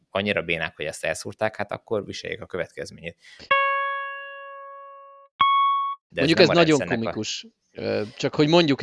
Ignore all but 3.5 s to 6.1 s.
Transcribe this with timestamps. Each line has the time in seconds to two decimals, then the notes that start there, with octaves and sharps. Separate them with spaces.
3.51 C#5
5.41 C#6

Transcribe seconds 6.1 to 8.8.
Mondjuk ez, ez nagyon komikus. A... Csak hogy mondjuk